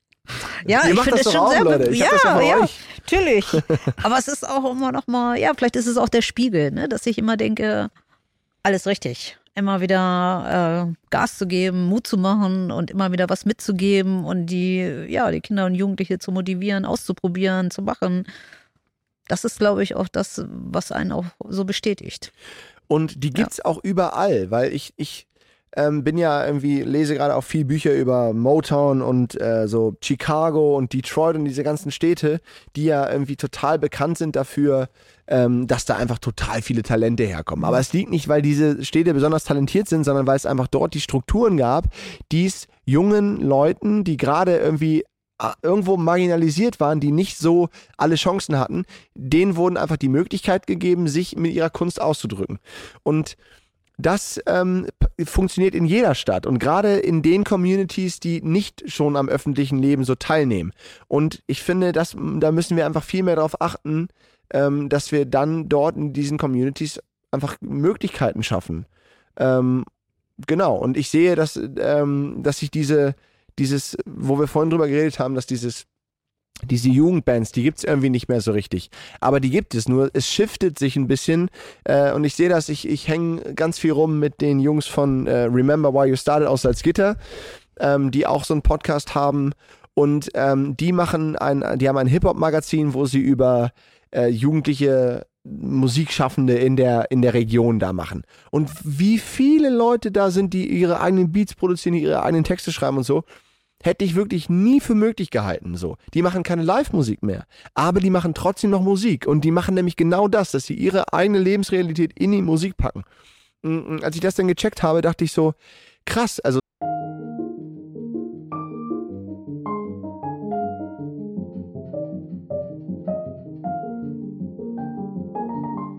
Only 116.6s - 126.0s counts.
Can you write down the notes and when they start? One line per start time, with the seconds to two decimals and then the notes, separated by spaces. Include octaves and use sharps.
116.81 D#3 F5
117.01 D#3
117.19 A#3
117.38 F4
117.57 D#3
117.76 D#3
117.95 A#3
118.14 F4
118.33 D#3
118.52 D#3 D6
118.71 A#3
118.90 F4
119.09 G2
119.28 D#4
119.47 D3
119.66 G#3 C6
119.85 G2
120.03 D#4
120.23 D3 G#5
120.42 G#3
120.51 F5
120.61 G2
120.79 D#4
120.98 D3
121.18 G#3
121.37 F2
121.56 F2
121.75 C3
121.93 D#3 D5
122.12 F2
122.32 F2
122.50 C3 D5
122.69 D#3
122.88 F2
123.07 F2 D#5
123.26 C3
123.45 D#3
123.64 F2 F5
123.83 A#3
124.02 D3
124.21 G3
124.40 F2
124.59 A#3
124.77 D3 G5
124.97 G3
125.16 F2
125.35 A#3 G#5
125.49 A#5
125.54 D3
125.64 A#5
125.73 G3 C6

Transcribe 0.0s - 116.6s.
Ja, Ihr ich finde das es schon auch, sehr Leute. Ich ja, das ja ja, euch. natürlich. Aber es ist auch immer noch mal, ja, vielleicht ist es auch der Spiegel, ne, dass ich immer denke, alles richtig. Immer wieder äh, Gas zu geben, Mut zu machen und immer wieder was mitzugeben und die, ja, die Kinder und Jugendliche zu motivieren, auszuprobieren, zu machen. Das ist, glaube ich, auch das, was einen auch so bestätigt. Und die gibt's auch überall, weil ich, ich ähm, bin ja irgendwie, lese gerade auch viel Bücher über Motown und äh, so Chicago und Detroit und diese ganzen Städte, die ja irgendwie total bekannt sind dafür, ähm, dass da einfach total viele Talente herkommen. Aber es liegt nicht, weil diese Städte besonders talentiert sind, sondern weil es einfach dort die Strukturen gab, die es jungen Leuten, die gerade irgendwie äh, irgendwo marginalisiert waren, die nicht so alle Chancen hatten, denen wurden einfach die Möglichkeit gegeben, sich mit ihrer Kunst auszudrücken. Und das ähm, funktioniert in jeder Stadt und gerade in den Communities, die nicht schon am öffentlichen Leben so teilnehmen. Und ich finde, das, da müssen wir einfach viel mehr darauf achten, ähm, dass wir dann dort in diesen Communities einfach Möglichkeiten schaffen. Ähm, genau. Und ich sehe, dass, ähm, dass sich diese, dieses, wo wir vorhin drüber geredet haben, dass dieses diese Jugendbands, die gibt's irgendwie nicht mehr so richtig. Aber die gibt es, nur es shiftet sich ein bisschen. Äh, und ich sehe das, ich, ich hänge ganz viel rum mit den Jungs von äh, Remember Why You Started aus Salzgitter, ähm, die auch so einen Podcast haben. Und ähm, die machen ein, die haben ein Hip-Hop-Magazin, wo sie über äh, jugendliche Musikschaffende in der, in der Region da machen. Und wie viele Leute da sind, die ihre eigenen Beats produzieren, ihre eigenen Texte schreiben und so. Hätte ich wirklich nie für möglich gehalten. So, die machen keine Live-Musik mehr, aber die machen trotzdem noch Musik und die machen nämlich genau das, dass sie ihre eigene Lebensrealität in die Musik packen. Und als ich das dann gecheckt habe, dachte ich so, krass, also